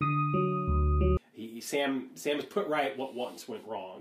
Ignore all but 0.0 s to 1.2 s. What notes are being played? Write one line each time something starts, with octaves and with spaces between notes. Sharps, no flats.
D3 D#6
F#3
D2
F#3